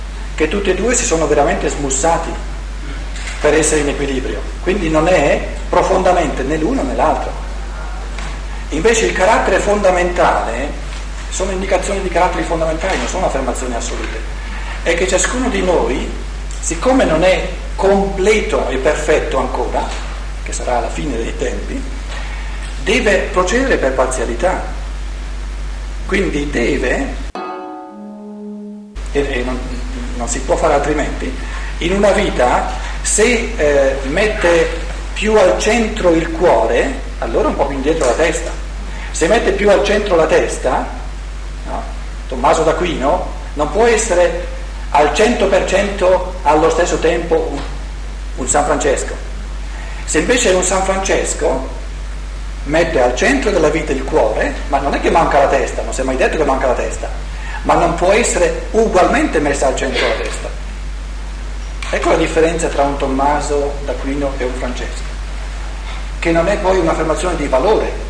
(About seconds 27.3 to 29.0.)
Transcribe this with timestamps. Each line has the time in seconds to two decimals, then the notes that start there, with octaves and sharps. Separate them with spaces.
27.35 C#4 D#4 E4 F#4 F#5 A5 D#6
27.89 G#3